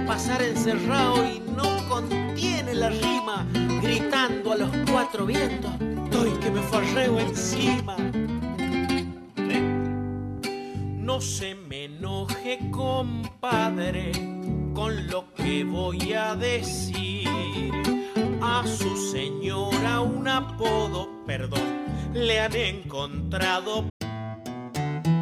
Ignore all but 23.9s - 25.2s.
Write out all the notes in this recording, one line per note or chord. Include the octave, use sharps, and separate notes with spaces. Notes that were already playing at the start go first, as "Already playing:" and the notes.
A2
B2
D2 D3
E3